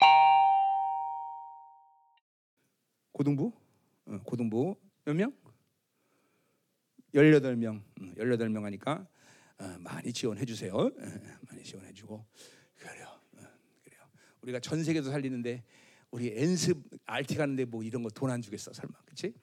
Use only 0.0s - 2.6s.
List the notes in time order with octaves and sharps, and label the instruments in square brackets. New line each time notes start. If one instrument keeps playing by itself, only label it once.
[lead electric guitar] G5 A#5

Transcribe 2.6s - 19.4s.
고등부? 어, 고등부 몇 명? 18명, 음, 18명 하니까 어, 많이 지원해 주세요. 어, 많이 지원해 주고 그래요. 어, 그래요. 우리가 전 세계도 살리는데 우리 연습 RT 가는데 뭐 이런 거 돈 안 주겠어 설마 그렇지?